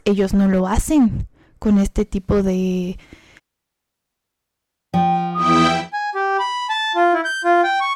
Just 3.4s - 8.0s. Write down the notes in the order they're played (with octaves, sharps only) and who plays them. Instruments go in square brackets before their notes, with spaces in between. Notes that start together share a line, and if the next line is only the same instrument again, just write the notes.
[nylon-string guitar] F3 [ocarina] G5
[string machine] E2 E4 G5 [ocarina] D#6
[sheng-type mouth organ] G#5
G4
B5
A5
F4
E4
G6
F4
G5
C#6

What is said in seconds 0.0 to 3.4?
Ellos no lo hacen con este tipo de,